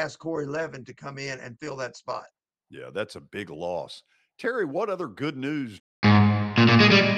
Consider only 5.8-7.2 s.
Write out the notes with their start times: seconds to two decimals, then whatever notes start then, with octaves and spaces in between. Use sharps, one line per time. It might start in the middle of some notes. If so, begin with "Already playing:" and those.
6.04 G#2
6.58 A#2
6.69 A#2
6.80 G#3
6.91 G3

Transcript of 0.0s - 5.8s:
ask Corey Levin to come in and fill that spot. Yeah, that's a big loss. Terry, what other good news